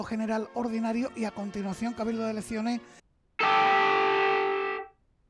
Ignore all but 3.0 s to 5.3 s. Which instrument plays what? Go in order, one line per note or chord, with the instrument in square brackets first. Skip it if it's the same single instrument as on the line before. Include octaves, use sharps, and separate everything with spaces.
[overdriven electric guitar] G4 A4